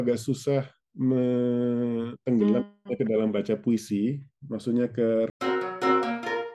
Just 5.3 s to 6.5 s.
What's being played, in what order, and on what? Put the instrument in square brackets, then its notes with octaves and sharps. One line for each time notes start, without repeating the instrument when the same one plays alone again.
[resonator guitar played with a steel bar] C4 F#4 A#4
F#3
C4 F#4 A#4
A#3
F4 A#4